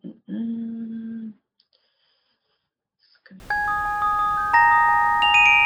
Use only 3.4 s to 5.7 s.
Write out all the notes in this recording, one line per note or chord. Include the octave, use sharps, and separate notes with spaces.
G#5 G#6
D#6
G#5
D#6
D#6
G6
G#5 A#5 A#6
D#6
G#5
D#6
G#5 F7
D#7
G#5
D7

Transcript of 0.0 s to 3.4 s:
mm, mm. Skal